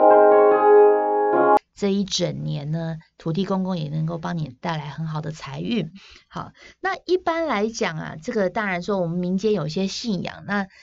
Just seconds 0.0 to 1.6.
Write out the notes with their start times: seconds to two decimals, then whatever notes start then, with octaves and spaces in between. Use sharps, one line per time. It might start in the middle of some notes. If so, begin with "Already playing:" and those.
Already playing: G#3 C4 D#4 A#4
0.10 C5
0.31 C#5
0.51 G#4
1.33 G#3 C#4 F4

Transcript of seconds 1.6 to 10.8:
这一整年呢，土地公公也能够帮你带来很好的财运。好，那一般来讲啊，这个当然说我们民间有些信仰，那